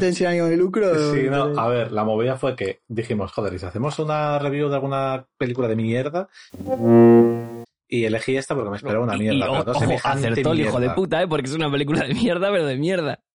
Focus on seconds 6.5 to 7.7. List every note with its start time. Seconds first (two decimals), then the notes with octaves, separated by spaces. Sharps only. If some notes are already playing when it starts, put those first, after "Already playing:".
6.55 F#2
6.62 G2
6.68 C4
6.75 A#2